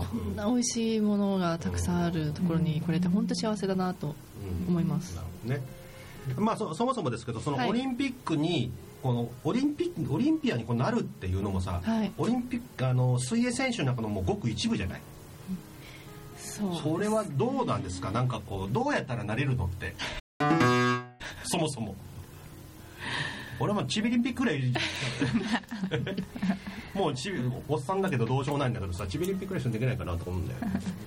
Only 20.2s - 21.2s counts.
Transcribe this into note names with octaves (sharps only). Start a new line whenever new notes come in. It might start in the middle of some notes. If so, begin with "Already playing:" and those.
D3
E3
B2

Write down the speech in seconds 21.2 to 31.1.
そもそも。俺はもうチビリンピックぐらいもうチビおっさんだけどどうしようもないんだけどさチビリンピックぐらいしかできないかなと思うんだよ